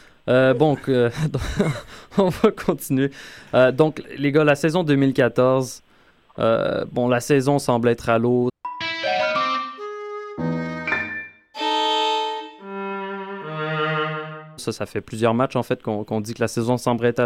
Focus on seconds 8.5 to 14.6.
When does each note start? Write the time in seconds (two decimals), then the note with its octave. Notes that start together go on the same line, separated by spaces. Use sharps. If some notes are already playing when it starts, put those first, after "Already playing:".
8.65 B5
8.81 E4
9.03 G3 C#5 D#5 F#5 G5
9.19 B3 D#5 B5 F6
9.36 C4 D6
9.77 G#4
10.38 E2 D#4
10.87 A6 D7
11.56 D#4 A4
12.63 G3
13.45 D#3